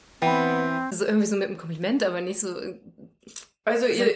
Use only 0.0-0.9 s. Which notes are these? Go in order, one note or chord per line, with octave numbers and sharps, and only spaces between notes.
E3 B3 C4 G5 B5